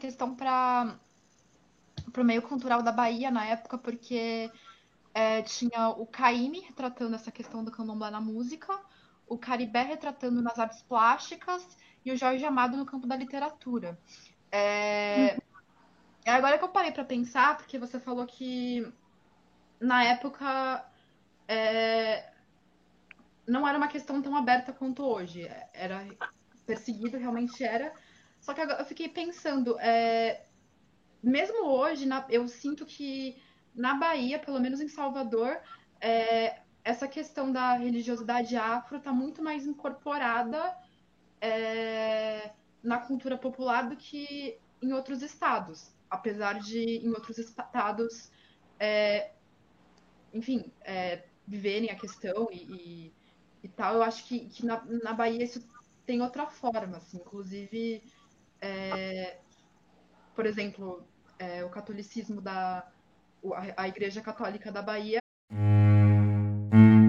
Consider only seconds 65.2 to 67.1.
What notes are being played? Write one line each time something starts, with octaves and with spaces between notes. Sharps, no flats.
G#2
A2